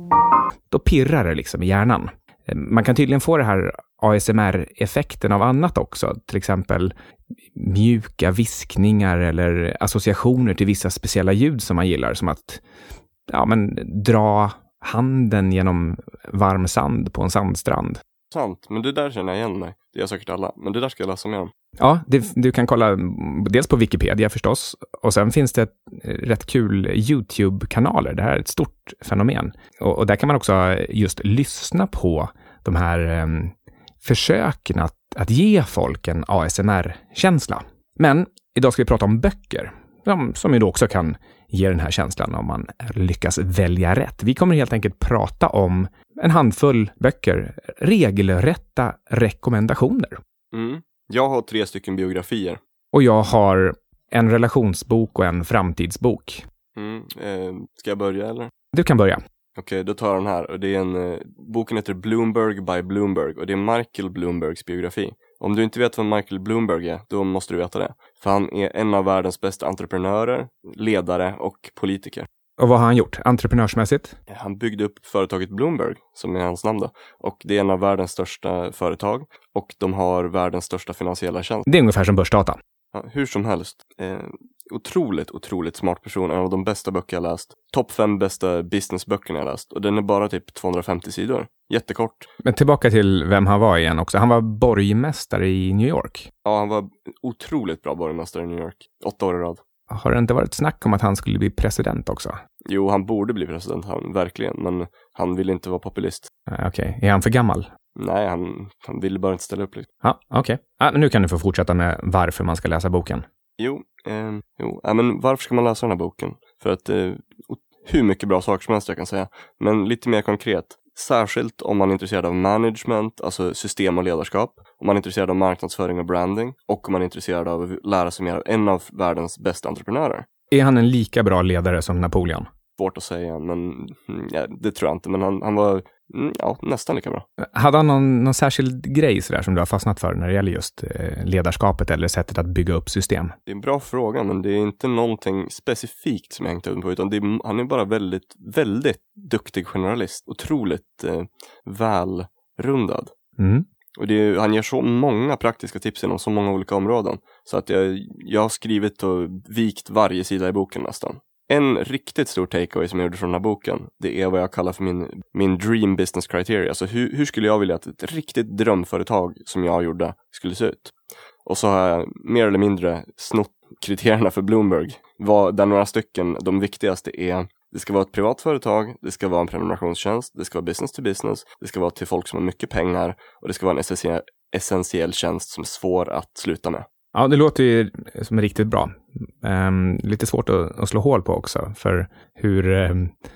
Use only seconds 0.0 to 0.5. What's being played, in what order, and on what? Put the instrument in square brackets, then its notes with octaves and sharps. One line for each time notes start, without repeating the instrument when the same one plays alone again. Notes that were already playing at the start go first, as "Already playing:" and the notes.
Already playing: [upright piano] F3
A#5 D6
C6 D#6